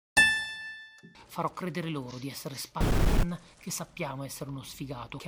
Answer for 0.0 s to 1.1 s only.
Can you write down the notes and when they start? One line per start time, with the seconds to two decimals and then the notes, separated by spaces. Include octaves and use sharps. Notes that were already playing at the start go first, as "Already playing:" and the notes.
0.17 A5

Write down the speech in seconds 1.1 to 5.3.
Farò credere loro di essere Spider-Man, che sappiamo essere uno sfigato, che